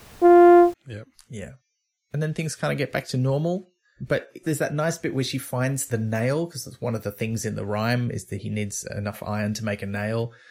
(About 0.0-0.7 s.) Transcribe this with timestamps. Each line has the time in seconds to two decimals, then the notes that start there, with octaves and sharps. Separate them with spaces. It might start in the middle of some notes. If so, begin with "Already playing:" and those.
0.23 F4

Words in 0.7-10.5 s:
Yeah. Yeah. And then things kind of get back to normal. But there's that nice bit where she finds the nail because it's one of the things in the rhyme is that he needs enough iron to make a nail,